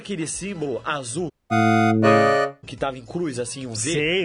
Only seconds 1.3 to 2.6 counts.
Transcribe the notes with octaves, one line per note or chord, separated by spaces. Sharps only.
A2 F5 F#5 D#6
C#3 D5 D#5 F#6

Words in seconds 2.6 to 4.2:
que tava em cruz assim, um V? Sei,